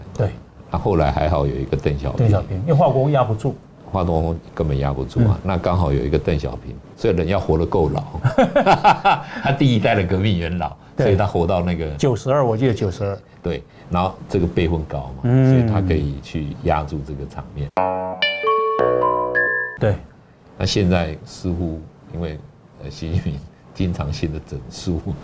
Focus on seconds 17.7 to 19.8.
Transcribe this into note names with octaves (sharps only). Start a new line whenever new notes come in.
F#2
D5
A4 C#6
B1
B4 B5 C6
G#6 A6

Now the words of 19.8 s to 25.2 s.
对，那现在似乎因为呃习近平经常性的整肃